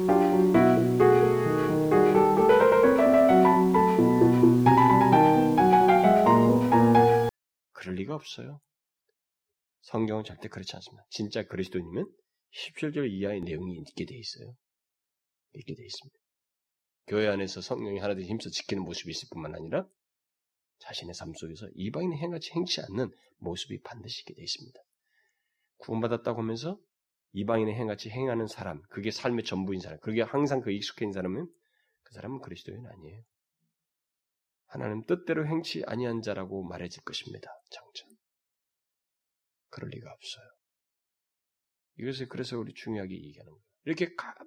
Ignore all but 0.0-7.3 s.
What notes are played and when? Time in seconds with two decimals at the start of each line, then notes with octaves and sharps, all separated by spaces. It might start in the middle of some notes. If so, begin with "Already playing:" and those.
Already playing: F#3
0.08 D4 F4 G4
0.32 F#3
0.54 B2 E4 F#4
0.77 B2
1.00 A3 F#4 G#4
1.22 A3
1.45 D#3
1.69 D#3
1.91 G3 F#4 G#4
2.14 G3 G4 A4
2.37 A3 G4 A4
2.49 A4 B4
2.60 A3 A#4 C5
2.72 A#4 C5
2.83 C4 B4 C#5
2.98 D5 E5
3.05 C4
3.14 D5 E5
3.29 F#3 E5 F#5
3.45 A5 B5
3.52 F#3
3.74 A3 A5 B5
3.98 B2
4.21 B2
4.43 B2
4.66 C3 G#5 A#5
4.77 A5 B5
4.89 G3 A5 B5
5.01 G#5 A#5
5.12 D#3 G5 A5
5.35 B3
5.58 F#3 F#5 G#5
5.72 F#5 G#5
5.80 F#3
5.88 F5 G5
6.04 G#3 E5 F#5
6.26 A#2 A#5 C6
6.49 B3
6.72 A#2 G#5 A#5
6.95 A#3 F#5 G#5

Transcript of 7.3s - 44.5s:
그럴 리가 없어요. 성경은 절대 그렇지 않습니다. 진짜 그리스도님은 17절 이하의 내용이 있게 돼 있어요. 있게 돼 있습니다. 교회 안에서 성령이 하나님 힘써 지키는 모습이 있을 뿐만 아니라 자신의 삶 속에서 이방인의 행같이 행치 않는 모습이 반드시 있게 돼 있습니다. 구원받았다고 하면서 이방인의 행같이 행하는 사람, 그게 삶의 전부인 사람, 그게 항상 그 익숙해 있는 사람은 그 사람은 그리스도인 아니에요. 하나님 뜻대로 행치 아니한 자라고 말해질 것입니다. 장점. 그럴 리가 없어요. 이것을 그래서 우리 중요하게 얘기하는 거예요. 이렇게